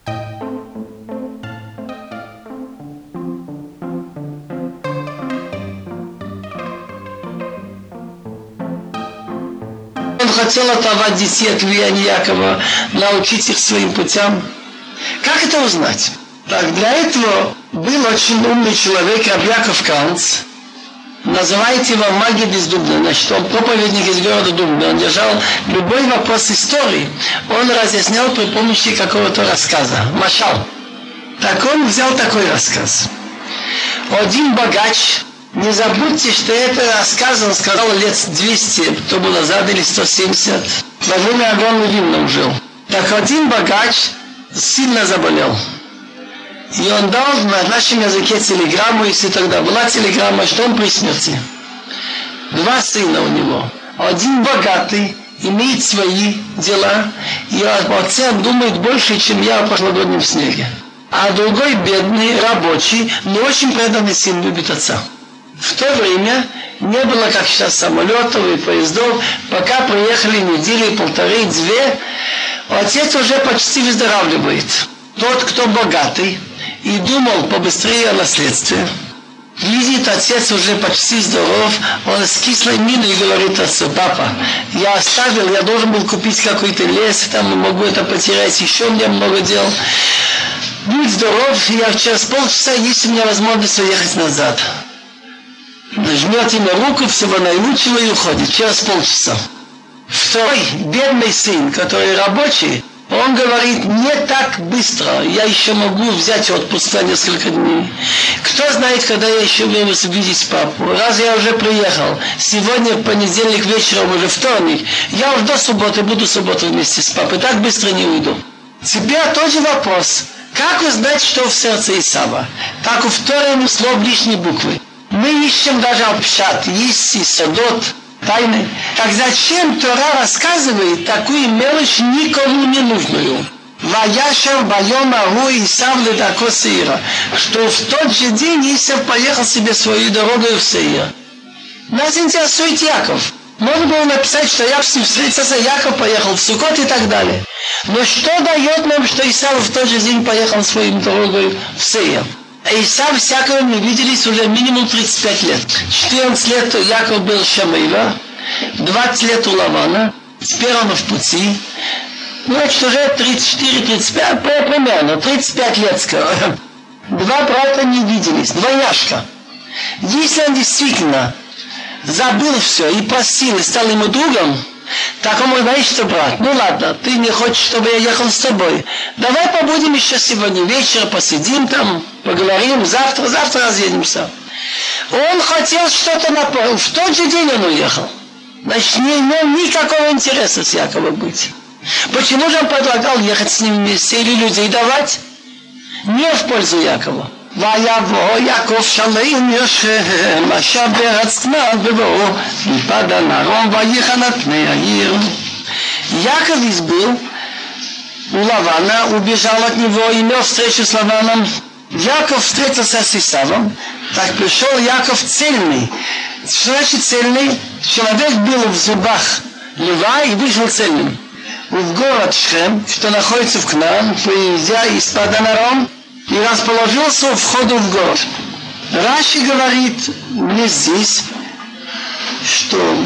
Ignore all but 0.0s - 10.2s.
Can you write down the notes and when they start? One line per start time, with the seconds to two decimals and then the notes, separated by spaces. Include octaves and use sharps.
0.06 A2 D#5 G5
0.41 A3 C4
0.75 A2
1.09 A3 C4
1.43 A2 F5 A5
1.78 A3 C4
1.89 D#5 G5
2.11 A2 D5 F5
2.46 A3 C4
2.80 D3
3.15 F3 C4
3.48 D3
3.82 F3 C4
4.16 D3
4.50 F3 C4
4.84 D3 C5
5.07 D5
5.19 F3 C4
5.30 C5 D#5
5.53 G2 D5
5.86 F3 A#3
6.21 G2 D5
6.43 D#5
6.51 D5
6.55 F3 A#3 C5 D#5
6.66 C5
6.89 G2 C5
7.06 C5
7.23 F3 D5
7.26 A#3
7.40 C5 D#5
7.57 G2
7.92 F3 A#3
8.25 A2
8.59 F3 A3 C4
8.94 A2 D#5 G5
9.28 F3 A3 C4
9.62 A2
9.96 F3 A3 C4 D#5 G5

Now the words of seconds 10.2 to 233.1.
он хотел оторвать детей от влияния Якова, научить их своим путям. Как это узнать? Так, для этого был очень умный человек, Абьяков Канц, называйте его магия бездумная. Значит, он проповедник из города Дубна. Он держал любой вопрос истории. Он разъяснял при помощи какого-то рассказа. Машал. Так он взял такой рассказ. Один богач, не забудьте, что это рассказ, он сказал лет 200, то было назад или 170. Во время огромного винном жил. Так один богач сильно заболел. И он дал на нашем языке телеграмму, если тогда была телеграмма, что он при смерти. Два сына у него. Один богатый, имеет свои дела, и о отце думает больше, чем я о прошлогоднем снеге. А другой бедный, рабочий, но очень преданный сын любит отца. В то время не было, как сейчас, самолетов и поездов. Пока приехали недели, полторы, две, отец уже почти выздоравливает. Тот, кто богатый, и думал побыстрее о наследстве. Видит отец уже почти здоров, он с кислой миной говорит отцу, папа, я оставил, я должен был купить какой-то лес, там могу это потерять, еще у меня много дел. Будь здоров, я через полчаса есть у меня возможность уехать назад. Жмет ему руку, всего наилучшего и уходит через полчаса. Второй бедный сын, который рабочий, он говорит, не так быстро, я еще могу взять отпуск на несколько дней. Кто знает, когда я еще вернусь увидеть папу. Раз я уже приехал, сегодня в понедельник вечером, уже вторник, я уже до субботы буду субботу вместе с папой, так быстро не уйду. Теперь тот же вопрос. Как узнать, что в сердце Исава? Так у второго слов лишней буквы. Мы ищем даже обшат, есть и садот, тайны. Так зачем Тора рассказывает такую мелочь никому не нужную? Ваяшев Байома Ру Исав Ледако Сеира, что в тот же день Исав поехал себе свою дорогу в Сеир. Нас интересует Яков. Можно было написать, что я встретился, Яков поехал в Сукот и так далее. Но что дает нам, что Исав в тот же день поехал своим дорогой в Сея? Исав всякого не виделись уже минимум 35 лет. 14 лет Яков был Шамейла, 20 лет у Лавана, теперь он в пути. Значит, уже 34-35, примерно, 35 лет, скоро. Два брата не виделись, двойняшка. Если он действительно забыл все и просил, и стал ему другом, так он мой что брат, ну ладно, ты не хочешь, чтобы я ехал с тобой. Давай побудем еще сегодня вечером, посидим там, поговорим, завтра, завтра разъедемся. Он хотел что-то напомнить. В тот же день он уехал. Значит, не имел никакого интереса с Яковом быть. Почему же он предлагал ехать с ним вместе или людей давать? Не в пользу Якова. ויבוא יעקב שלם יושב, אשר בארץ כנען בבואו מפד הנרום ויחן על פני העיר. Яков избыл у Лавана, убежал от него, имел встречу с Лаваном. Яков встретился с Исавом, так пришел Яков цельный. Что значит цельный? Человек был в зубах льва и вышел цельным. В город Шхем, что находится в Кнан, приезжая из Паданаром, и расположился у входа в город. Раши говорит мне здесь, что